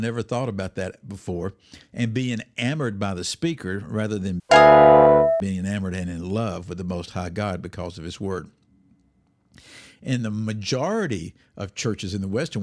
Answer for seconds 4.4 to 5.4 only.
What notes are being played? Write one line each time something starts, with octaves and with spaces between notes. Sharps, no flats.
D2 B4 E5 F5 G#5 D#6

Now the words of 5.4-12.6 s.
being enamored and in love with the Most High God because of His Word. In the majority of churches in the Western